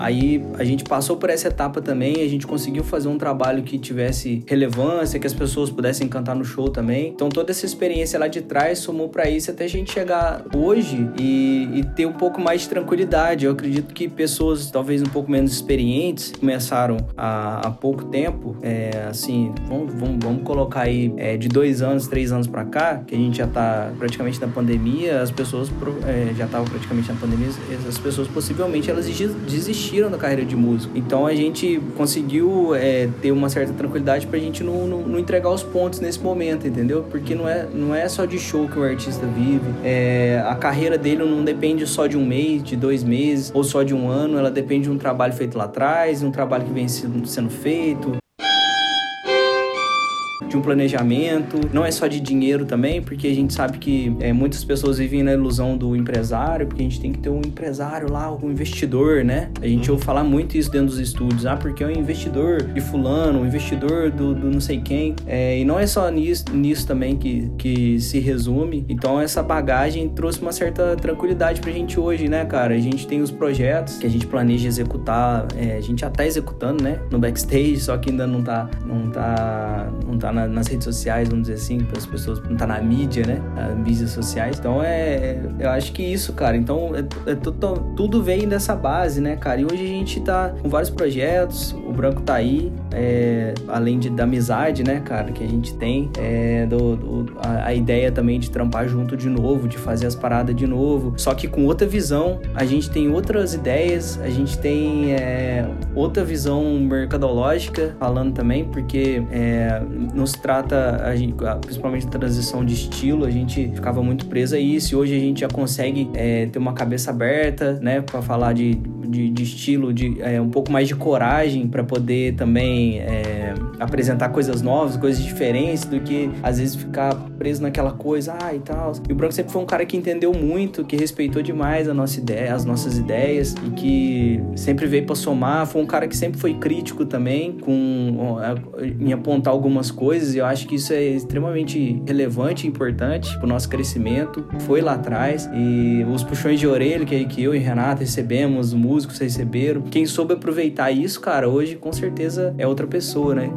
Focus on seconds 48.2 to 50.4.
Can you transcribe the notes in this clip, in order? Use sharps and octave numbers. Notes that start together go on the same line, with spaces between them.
G5 G#6
G4 C5
D6